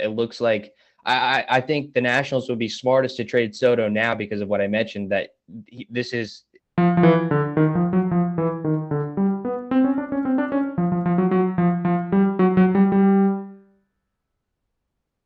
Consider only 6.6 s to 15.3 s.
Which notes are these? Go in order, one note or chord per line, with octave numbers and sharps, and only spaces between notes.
F3
F3
E3
D3
D#3
F3
F#3
F3
E3
D#3
D3
G3
B3
C4
C#4
D4
C#4
C4
D4
C#4
F3
F3
F3
F#3
F#3
F3
F3
G3
F#3
F#3
G3
G3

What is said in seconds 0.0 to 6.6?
It looks like I, I think the Nationals would be smartest to trade Soto now because of what I mentioned that he, this is